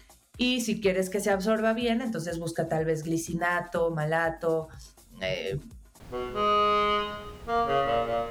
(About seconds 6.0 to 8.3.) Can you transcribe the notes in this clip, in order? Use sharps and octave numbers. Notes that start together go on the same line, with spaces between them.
B2
G#3
A#3
C#3
A#2
A#2